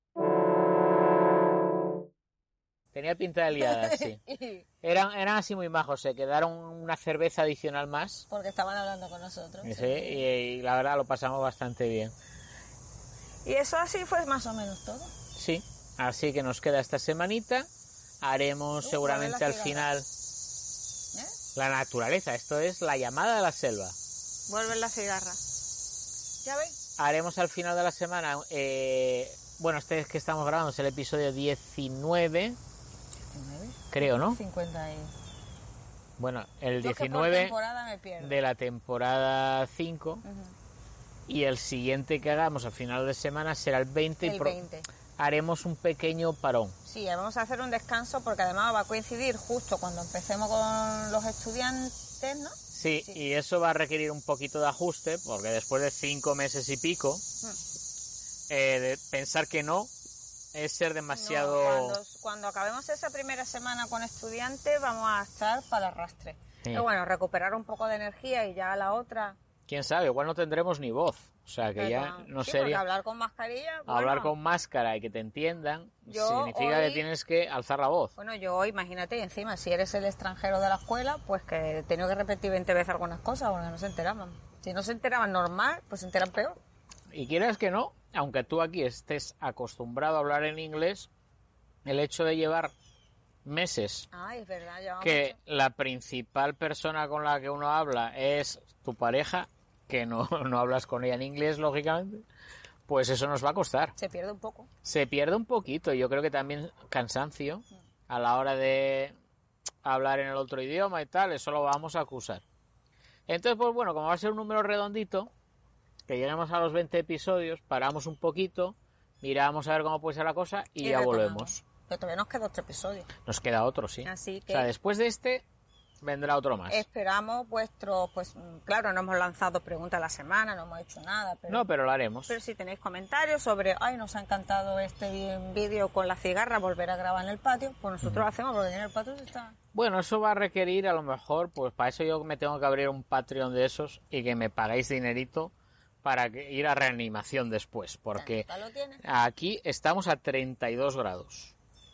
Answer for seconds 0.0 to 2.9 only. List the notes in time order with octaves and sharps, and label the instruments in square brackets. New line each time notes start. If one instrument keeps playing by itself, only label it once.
[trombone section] D3 F3 F#3 E4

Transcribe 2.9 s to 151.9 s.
Tenía pinta de liada, sí. Eran, eran así muy majos, se quedaron una cerveza adicional más. porque estaban hablando con nosotros. Sí, y, y la verdad lo pasamos bastante bien. Y eso así fue más o menos todo. Sí, así que nos queda esta semanita. Haremos Uh, seguramente al final. La naturaleza. Esto es la llamada de la selva. Vuelve la cigarra. ¿Ya veis? Haremos al final de la semana. eh, bueno, este es que estamos grabando es el episodio 19, creo, ¿no? 50 y... Bueno, el Yo que por 19 temporada me pierdo. de la temporada 5. Ujú. Y el siguiente que hagamos al final de semana será el 20 y El pro- 20. Haremos un pequeño parón. Sí, vamos a hacer un descanso porque además va a coincidir justo cuando empecemos con los estudiantes, ¿no? Sí, Sí. y eso va a requerir un poquito de ajuste, porque después de cinco meses y pico, eh, de pensar que no es ser demasiado... No, cuando, cuando acabemos esa primera semana con estudiantes vamos a estar para arrastre. Sí. Pero bueno, recuperar un poco de energía y ya la otra... Quién sabe, igual no tendremos ni voz. O sea, que ya no sí, sería... hablar con mascarilla... Hablar bueno, con máscara y que te entiendan Yo significa hoy- que tienes que alzar la voz. Bueno, yo imagínate, y encima, si eres el extranjero de la escuela, pues que he tenido que repetir 20 veces algunas cosas porque no se enteraban. Si no se enteraban normal, pues se enteran peor. Y quieras que no, aunque tú aquí estés acostumbrado a hablar en inglés, el hecho de llevar meses es verdad, que la principal persona con la que uno habla es tu pareja, que no, no hablas con ella en inglés, lógicamente, pues eso nos va a costar. se pierde un poco. Se pierde un poquito, yo creo que también cansancio a la hora de hablar en el otro idioma y tal, eso lo vamos a acusar. Entonces, pues bueno, como va a ser un número redondito, que lleguemos a los 20 episodios, paramos un poquito, miramos a ver cómo puede ser la cosa y, ya retomamos. volvemos. Pero todavía nos queda otro episodio. Nos queda otro, sí. Así O que- sea, después de este, vendrá otro más. Esperamos vuestro, pues mm, claro, no hemos lanzado preguntas a la semana, no hemos hecho nada, pero, No, pero lo haremos. pero si tenéis comentarios sobre, ay, nos ha encantado este vídeo con la cigarra, volver a grabar en el patio, pues nosotros lo hacemos porque en el patio está... Bueno, eso va a requerir a lo mejor, pues para eso yo me tengo que abrir un Patreon de esos y que me pagáis dinerito para ir a reanimación después, porque aquí estamos a 32 grados.